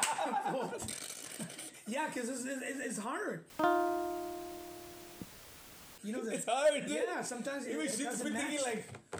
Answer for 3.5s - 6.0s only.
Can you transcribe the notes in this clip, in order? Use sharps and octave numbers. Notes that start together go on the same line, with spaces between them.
D#4 F4